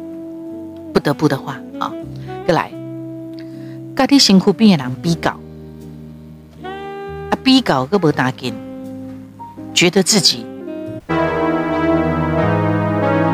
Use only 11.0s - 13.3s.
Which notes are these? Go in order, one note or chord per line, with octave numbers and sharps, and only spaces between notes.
E2 D#3 E4
E4
G#2 E3 D#4
C#4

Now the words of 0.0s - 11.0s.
不得不的话啊，过来，跟你辛苦边的人比较，啊，比较个无大劲，觉得自己